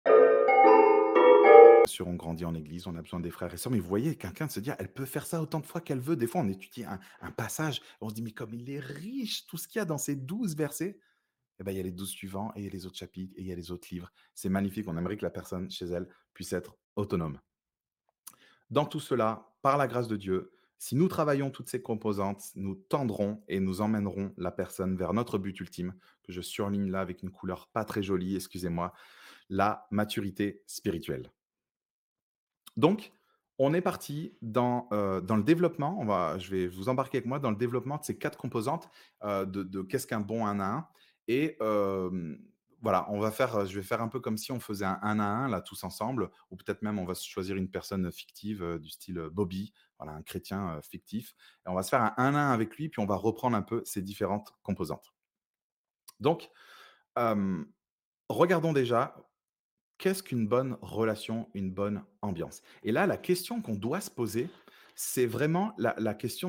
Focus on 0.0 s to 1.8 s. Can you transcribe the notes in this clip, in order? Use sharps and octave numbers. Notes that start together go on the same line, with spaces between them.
F#4 A4 B4 C#5 E5
C5 G5
E4 G#4 A4 C5 A5 B5
E4 F4 G#4 B4 B5 D6
A4 A#4 C5 D5 G5 G#5